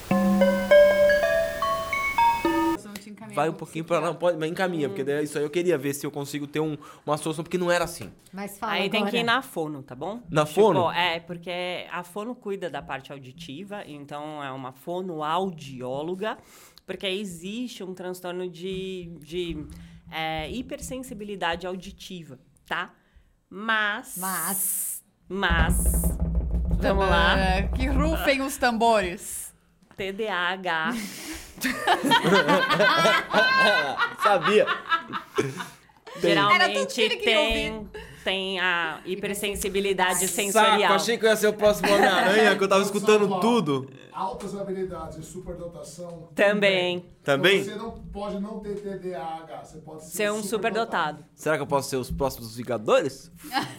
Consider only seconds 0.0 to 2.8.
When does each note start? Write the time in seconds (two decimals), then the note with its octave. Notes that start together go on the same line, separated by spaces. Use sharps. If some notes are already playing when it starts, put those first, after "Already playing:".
0.11 G3
0.41 C#5
0.71 D5
0.91 D5
1.09 G#6
1.23 E5
1.62 C#6
1.93 C#7
2.18 A#5
2.45 E4